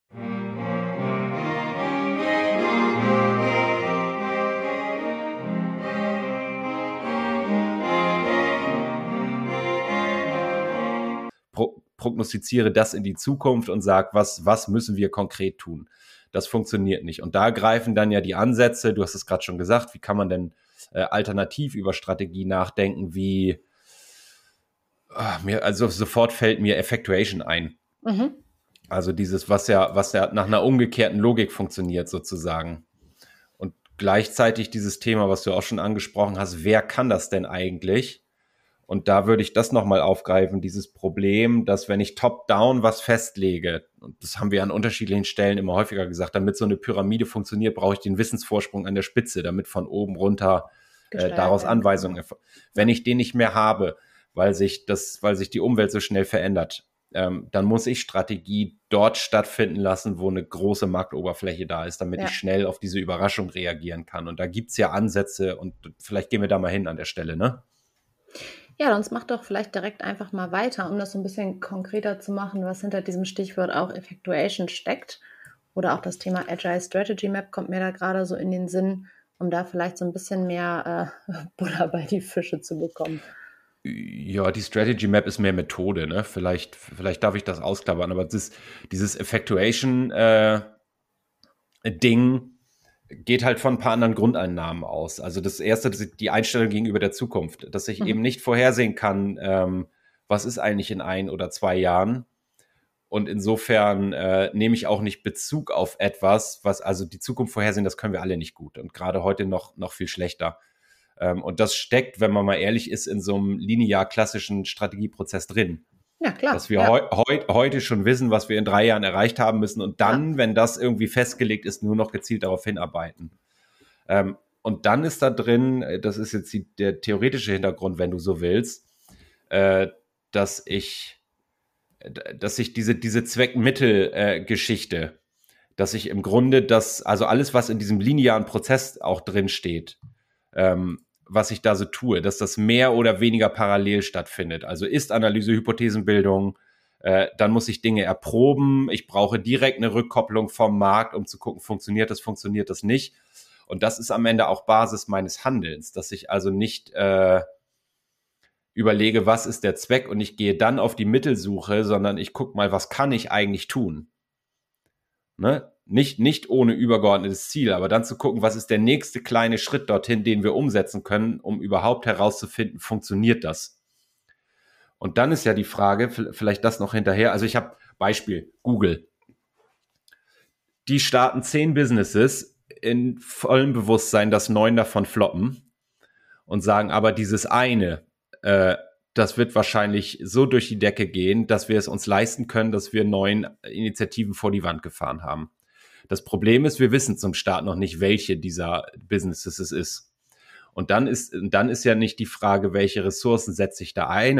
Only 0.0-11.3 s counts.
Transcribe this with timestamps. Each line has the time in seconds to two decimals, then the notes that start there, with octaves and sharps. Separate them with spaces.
0.13 A#2 G3 A#3
0.53 A#2 F3 A#3 C#4
0.95 C3 G3 A#3
1.34 D#3 A#3 F4 A#4 D#5
1.75 G3 C#4 G4
2.16 C4 D#4 G#4 D#5
2.56 G3 A#3 F4 G#4
2.96 A#2 G#3 C4 G4 C5
3.38 C4 F4 A#4 D#5
3.78 F3 C4 G4
4.18 G#3 C4 G4 C5 D#5
4.58 G3 C#4 G#4 D#5
4.99 A#3 D#4 A#4
5.39 C3 F3 G#3 C4
5.79 G#3 C#4 G4 C5 D#5
6.20 C3 G3 C4
6.60 C4 D#4 G#4
7.01 A#3 C#4 G4 C#5
7.42 G#3 D#4 A#4
7.82 F3 C4 F4 G#4 D#5
8.23 A#3 C#4 F4 A#4 D#5
8.63 C3 D#3 A#3
9.04 C3 G3 A#3
9.45 C4 F4 A#4
9.85 G#3 C#4 F4 C5 D#5
10.25 D#3 G3 C4 F4 C5
10.66 A#3 C#4 F4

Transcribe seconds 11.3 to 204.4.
pro, prognostiziere das in die Zukunft und sage, was, was müssen wir konkret tun? Das funktioniert nicht. Und da greifen dann ja die Ansätze, du hast es gerade schon gesagt, wie kann man denn äh, alternativ über Strategie nachdenken, wie äh, mir, also sofort fällt mir Effectuation ein. Mhm. Also dieses, was ja, was ja nach einer umgekehrten Logik funktioniert, sozusagen gleichzeitig dieses Thema, was du auch schon angesprochen hast, wer kann das denn eigentlich? Und da würde ich das nochmal aufgreifen, dieses Problem, dass wenn ich top-down was festlege, und das haben wir an unterschiedlichen Stellen immer häufiger gesagt, damit so eine Pyramide funktioniert, brauche ich den Wissensvorsprung an der Spitze, damit von oben runter äh, daraus Anweisungen. Wenn ich den nicht mehr habe, weil sich das, weil sich die Umwelt so schnell verändert, ähm, dann muss ich Strategie dort stattfinden lassen, wo eine große Marktoberfläche da ist, damit ja. ich schnell auf diese Überraschung reagieren kann. Und da gibt's ja Ansätze und vielleicht gehen wir da mal hin an der Stelle, ne? Ja, sonst mach doch vielleicht direkt einfach mal weiter, um das so ein bisschen konkreter zu machen, was hinter diesem Stichwort auch Effectuation steckt. Oder auch das Thema Agile Strategy Map kommt mir da gerade so in den Sinn, um da vielleicht so ein bisschen mehr äh, Butter bei die Fische zu bekommen. Ja, die Strategy Map ist mehr Methode, ne? Vielleicht, vielleicht darf ich das ausklappern, aber das, dieses Effectuation äh, Ding geht halt von ein paar anderen Grundeinnahmen aus. Also das erste, das ist die Einstellung gegenüber der Zukunft, dass ich mhm. eben nicht vorhersehen kann, ähm, was ist eigentlich in ein oder zwei Jahren. Und insofern äh, nehme ich auch nicht Bezug auf etwas, was also die Zukunft vorhersehen, das können wir alle nicht gut und gerade heute noch noch viel schlechter. Ähm, und das steckt, wenn man mal ehrlich ist, in so einem linear klassischen Strategieprozess drin. Ja, klar. Dass wir ja. heu heu heute schon wissen, was wir in drei Jahren erreicht haben müssen und dann, ja. wenn das irgendwie festgelegt ist, nur noch gezielt darauf hinarbeiten. Ähm, und dann ist da drin, äh, das ist jetzt die, der theoretische Hintergrund, wenn du so willst, äh, dass ich, dass ich diese, diese Zweckmittel-Geschichte, äh, dass ich im Grunde das, also alles, was in diesem linearen Prozess auch drin steht, ähm, was ich da so tue, dass das mehr oder weniger parallel stattfindet. Also ist Analyse, Hypothesenbildung, äh, dann muss ich Dinge erproben. Ich brauche direkt eine Rückkopplung vom Markt, um zu gucken, funktioniert das, funktioniert das nicht. Und das ist am Ende auch Basis meines Handelns, dass ich also nicht äh, überlege, was ist der Zweck und ich gehe dann auf die Mittelsuche, sondern ich gucke mal, was kann ich eigentlich tun. Ne? Nicht, nicht ohne übergeordnetes Ziel, aber dann zu gucken, was ist der nächste kleine Schritt dorthin, den wir umsetzen können, um überhaupt herauszufinden, funktioniert das? Und dann ist ja die Frage, vielleicht das noch hinterher. Also ich habe Beispiel Google. Die starten zehn Businesses in vollem Bewusstsein, dass neun davon floppen und sagen aber dieses eine, äh, das wird wahrscheinlich so durch die Decke gehen, dass wir es uns leisten können, dass wir neun Initiativen vor die Wand gefahren haben. Das Problem ist, wir wissen zum Start noch nicht, welche dieser Businesses es ist. Und dann ist, dann ist ja nicht die Frage, welche Ressourcen setze ich da ein.